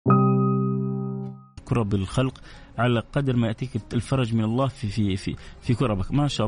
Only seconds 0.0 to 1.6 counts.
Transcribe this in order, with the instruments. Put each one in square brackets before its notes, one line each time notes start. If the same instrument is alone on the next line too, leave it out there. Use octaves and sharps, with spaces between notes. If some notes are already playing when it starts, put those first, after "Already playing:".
[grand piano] C3 G3 D#6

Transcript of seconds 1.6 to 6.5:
كرب الخلق على قدر ما يأتيك الفرج من الله في في في في كربك. ما شاء